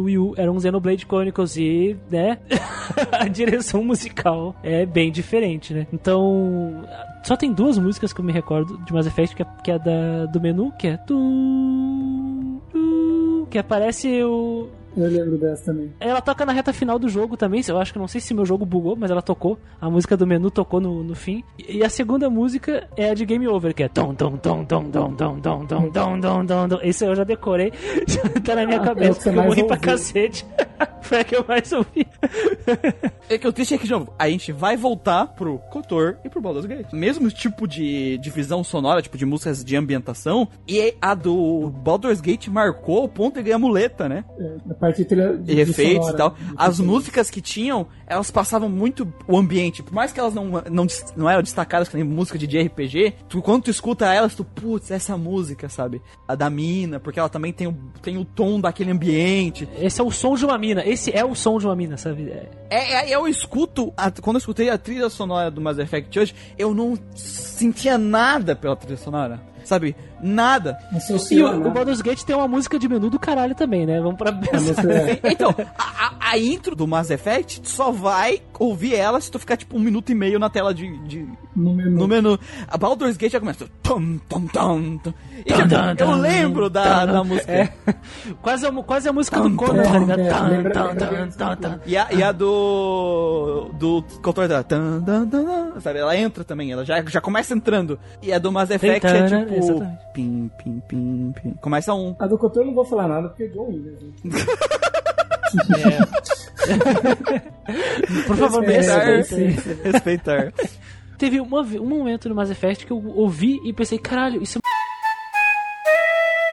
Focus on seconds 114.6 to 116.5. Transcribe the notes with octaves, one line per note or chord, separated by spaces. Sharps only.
B5
A5
A5
G#5
D#5
E5